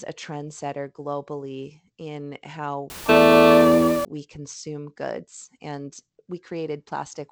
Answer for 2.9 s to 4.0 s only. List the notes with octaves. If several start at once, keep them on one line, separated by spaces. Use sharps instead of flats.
E2 A3 D5